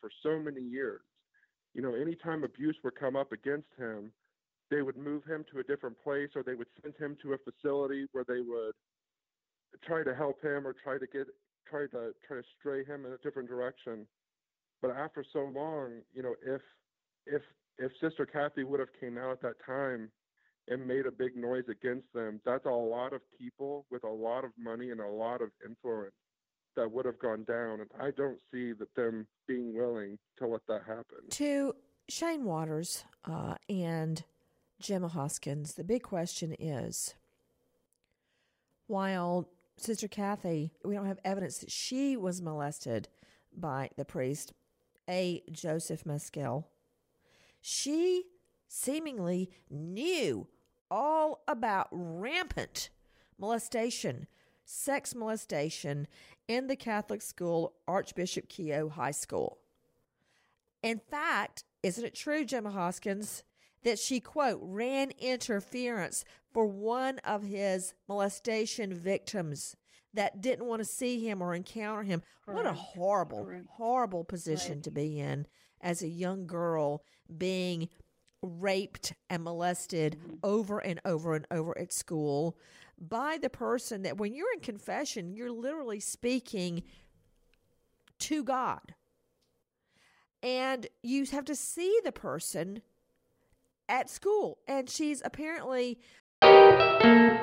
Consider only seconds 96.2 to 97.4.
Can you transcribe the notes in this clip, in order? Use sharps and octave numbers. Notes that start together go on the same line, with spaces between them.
G4 A#4 B4 C#5 D#5 G5
E5
A#3 A4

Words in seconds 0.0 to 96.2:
for so many years. You know, anytime abuse would come up against him, they would move him to a different place or they would send him to a facility where they would try to help him or try to get try to try to stray him in a different direction. But after so long, you know, if if if Sister Kathy would have came out at that time and made a big noise against them, that's a lot of people with a lot of money and a lot of influence that would have gone down. And I don't see that them being willing to let that happen. To Shane Waters uh, and Gemma Hoskins, the big question is while Sister Kathy, we don't have evidence that she was molested by the priest, A. Joseph Maskell, she seemingly knew all about rampant molestation, sex molestation in the Catholic school, Archbishop Keough High School. In fact, isn't it true, Gemma Hoskins, that she, quote, ran interference for one of his molestation victims that didn't want to see him or encounter him? Correct. What a horrible, Correct. horrible position right. to be in as a young girl being raped and molested mm-hmm. over and over and over at school by the person that when you're in confession, you're literally speaking to God. And you have to see the person at school. And she's apparently